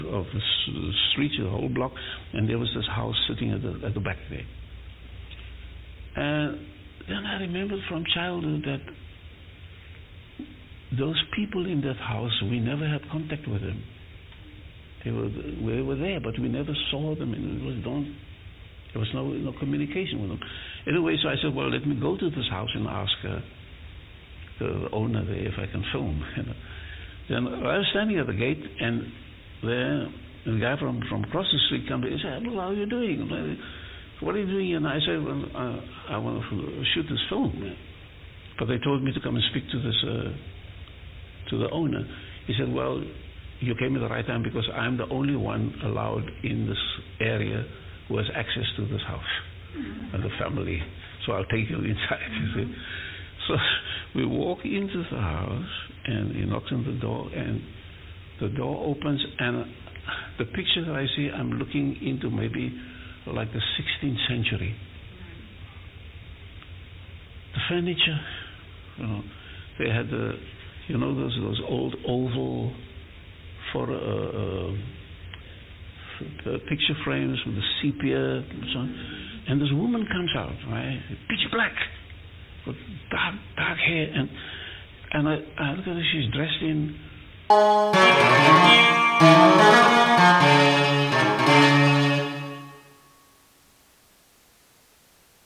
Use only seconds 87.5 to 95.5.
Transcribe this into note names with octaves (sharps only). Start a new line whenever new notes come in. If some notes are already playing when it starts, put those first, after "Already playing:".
Already playing: G#3
F#3
A#3
C#3
A#2
B2
C#3
D#3
F3
A#3
D#3
F3
F#3
G#3
A#3
G#3
A#3
A#3
F3
C#3
B2
G#2
B2
C#3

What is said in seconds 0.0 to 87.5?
of the street, the whole block. And there was this house sitting at the, at the back there. And then I remembered from childhood that those people in that house, we never had contact with them. They were, they were there, but we never saw them, and it was done. There was no, no communication with them. Anyway, so I said, well, let me go to this house and ask uh, the owner there if I can film. then I was standing at the gate, and there, the guy from, from across the street came and said, well, how are you doing? What are you doing? And I said, well, uh, I want to shoot this film. But they told me to come and speak to this, uh, to the owner. He said, well, you came at the right time because I'm the only one allowed in this area who has access to this house and the family. So I'll take you inside. So we walk into the house and he knocks on the door and the door opens and the picture that I see, I'm looking into maybe like the 16th century. The furniture, you know, they had the, you know, those those old oval for uh, uh, picture frames with the sepia and so on. And this woman comes out, right, pitch black, with dark, dark hair, and and I, I look at her, she's dressed in